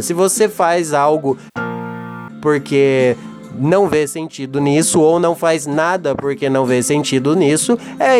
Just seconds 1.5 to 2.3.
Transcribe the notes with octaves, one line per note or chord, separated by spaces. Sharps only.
A#2 F3 A#3 F6